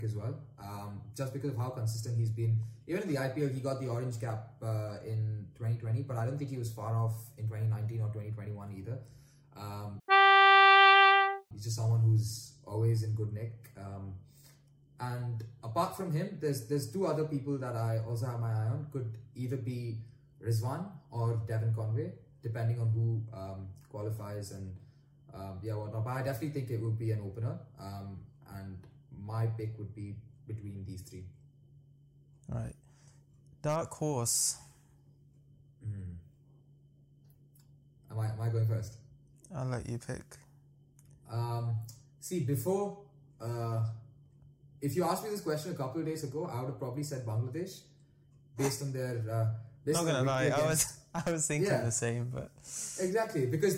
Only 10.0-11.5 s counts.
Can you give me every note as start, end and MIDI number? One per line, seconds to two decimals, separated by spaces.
10.10 11.36 67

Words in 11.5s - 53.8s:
he's just someone who's always in good nick. Um, and apart from him, there's there's two other people that I also have my eye on. Could either be Rizwan or Devin Conway, depending on who um, qualifies and um, yeah, whatnot. But I definitely think it would be an opener. Um, and my pick would be between these three. Right. Dark horse. Am I, am I going first? I'll let you pick. Um, see, before, uh, if you asked me this question a couple of days ago, I would have probably said Bangladesh based on their. Uh, based Not gonna lie, victory I was I was thinking Yeah. the same, but Exactly, because